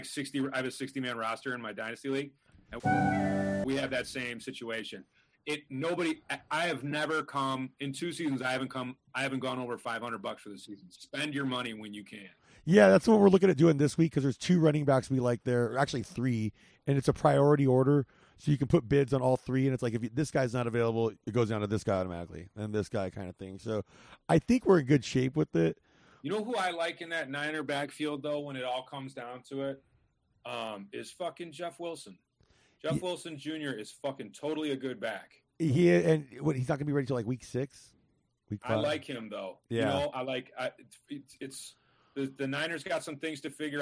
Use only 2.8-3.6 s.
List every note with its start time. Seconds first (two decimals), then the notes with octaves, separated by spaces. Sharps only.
2.83 G1 G2 D3 G3 C4 F#5
2.93 G5
3.02 F#5
3.11 E5
3.19 D5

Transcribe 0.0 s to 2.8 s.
60. I have a 60 man roster in my dynasty league, and